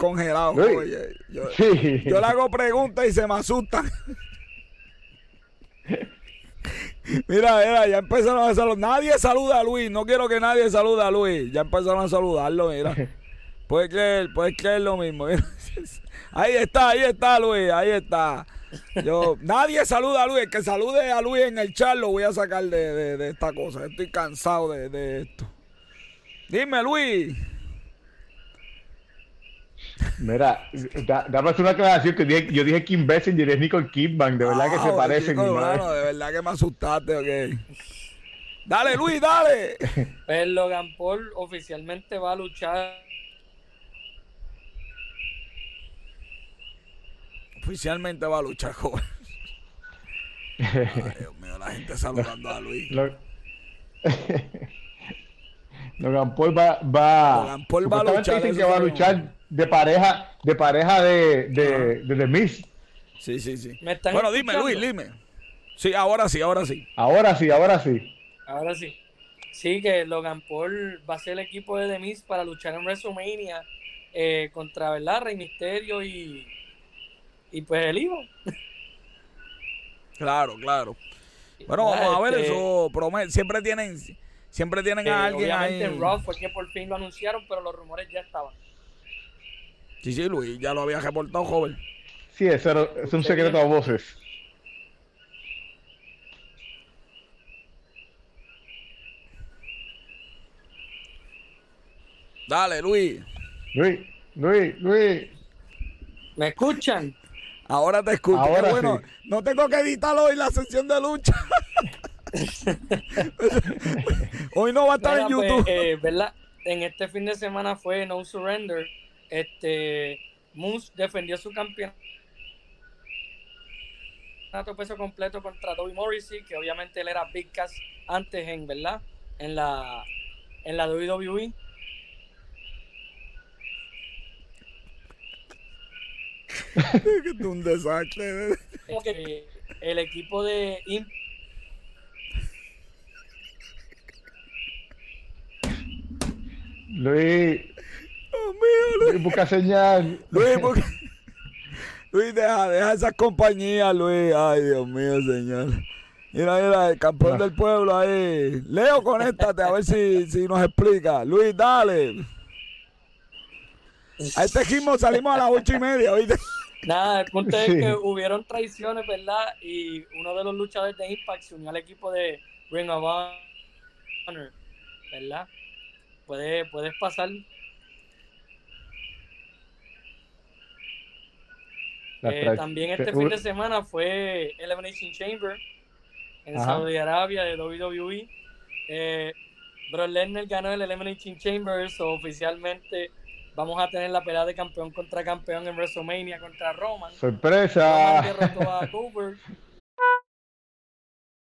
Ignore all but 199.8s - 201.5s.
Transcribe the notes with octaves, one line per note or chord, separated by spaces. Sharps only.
B4